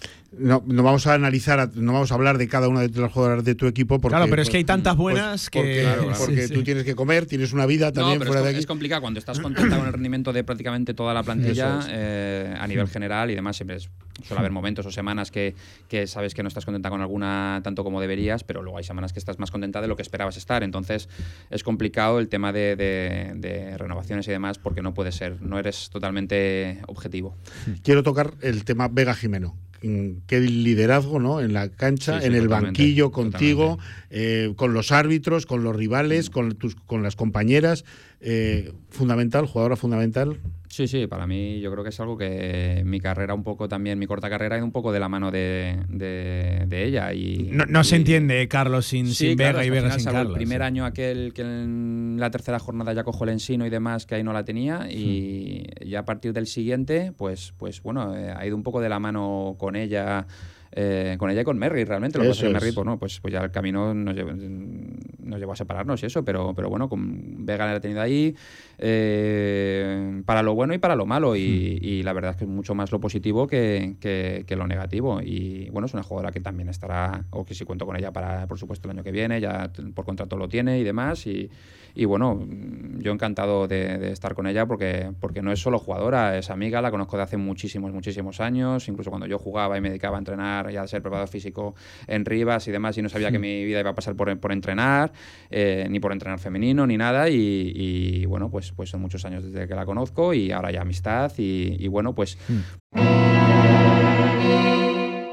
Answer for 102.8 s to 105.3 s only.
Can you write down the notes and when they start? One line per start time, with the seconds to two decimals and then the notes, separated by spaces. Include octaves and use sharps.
102.94 F#2 A#2 B3 E4
104.37 F#3 B3 F4